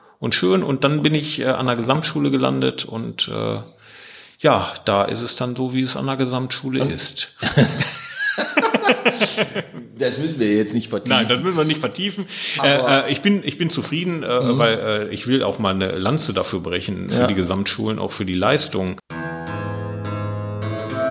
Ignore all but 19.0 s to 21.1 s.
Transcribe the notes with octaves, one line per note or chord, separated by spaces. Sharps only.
E2
G#2
G#2
A2
A2
C3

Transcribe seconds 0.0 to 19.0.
und schön. Und dann bin ich äh, an der Gesamtschule gelandet und äh, ja, da ist es dann so, wie es an der Gesamtschule und? ist. das müssen wir jetzt nicht vertiefen. Nein, das müssen wir nicht vertiefen. Äh, äh, ich bin ich bin zufrieden, äh, mhm. weil äh, ich will auch mal eine Lanze dafür brechen für ja. die Gesamtschulen, auch für die Leistungen,